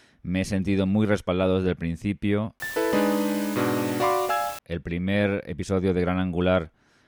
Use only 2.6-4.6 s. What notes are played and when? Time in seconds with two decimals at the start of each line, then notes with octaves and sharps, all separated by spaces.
2.62 A6
2.76 E4 A4 B4
2.93 G#3 D4 D#4 G#4 B4
3.56 G#2 B2 D4
4.00 F#4 D5 F5 B5 C6 D6
4.29 D5 F5 G#5 E6 G#6